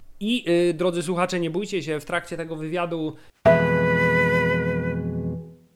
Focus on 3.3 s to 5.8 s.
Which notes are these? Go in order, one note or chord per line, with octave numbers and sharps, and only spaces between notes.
F2 B2 E3 G#3 B4 E5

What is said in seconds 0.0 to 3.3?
I y, drodzy słuchacze, nie bójcie się, w trakcie tego wywiadu